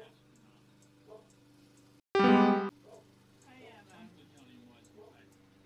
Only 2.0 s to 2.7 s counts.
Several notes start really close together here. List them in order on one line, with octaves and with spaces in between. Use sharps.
G4 G3 B3 G#3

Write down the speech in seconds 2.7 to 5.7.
I am. Uh, plutonium was infected.